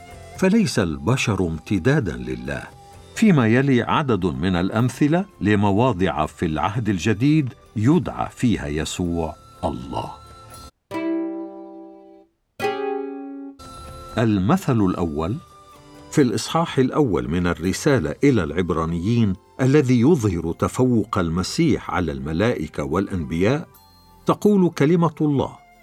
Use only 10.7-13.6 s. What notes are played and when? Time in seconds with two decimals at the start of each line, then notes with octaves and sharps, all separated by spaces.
10.91 G3 E4
12.60 C#4 G4 G#4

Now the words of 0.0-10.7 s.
فليس البشر امتدادا لله فيما يلي عدد من الأمثلة لمواضع في العهد الجديد يدعى فيها يسوع الله.